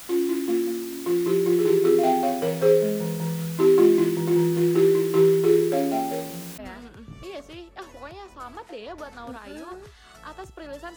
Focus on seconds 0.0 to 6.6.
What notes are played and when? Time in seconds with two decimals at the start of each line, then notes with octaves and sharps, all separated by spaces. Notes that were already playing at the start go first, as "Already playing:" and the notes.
0.09 C#4 F4
0.29 C#4 E4
0.48 A#3 F4
0.67 A#3
0.87 C#4
1.06 F3 F4
1.26 F3 E4 G4
1.45 F3 F4
1.59 G#4
1.64 E3 E4 G4
1.84 C4 F4 G#4
1.98 F5
2.03 C4 E5 G5
2.23 C4 C#5 F5
2.42 E3 A#4 C#5
2.61 E3 G#4 C5
2.82 G#3
3.00 E3
3.20 E3
3.39 E3
3.59 C4 E4 G4
3.78 G#3 F4
3.97 E3 E4
4.17 E3
4.27 F4
4.36 E3
4.56 E3 F4
4.75 E3 E4 G4
4.95 E3 E4
5.14 E3 E4 G4
5.34 E3
5.44 F4 G#4
5.54 E3
5.72 C#4 C#5 F5
5.91 A#3 E5 G5
6.11 E3 A#4 C#5
6.30 F3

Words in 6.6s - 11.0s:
ya. Mm-mm. Iya sih, ah pokoknya selamat deh ya buat Naura Ayu atas perilisan